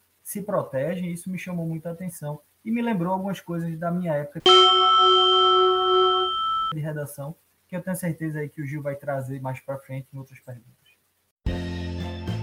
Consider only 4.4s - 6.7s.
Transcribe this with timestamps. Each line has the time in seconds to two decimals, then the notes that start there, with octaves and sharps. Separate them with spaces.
4.46 F#4 E6 G7